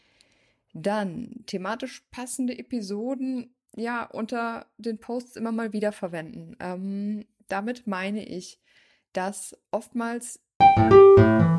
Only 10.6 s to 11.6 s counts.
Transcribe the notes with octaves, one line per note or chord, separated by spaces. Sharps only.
G5
A2
G4
A2
E3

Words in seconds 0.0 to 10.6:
Dann thematisch passende Episoden ja unter den Posts immer mal wieder verwenden. Ähm, damit meine ich, dass oftmals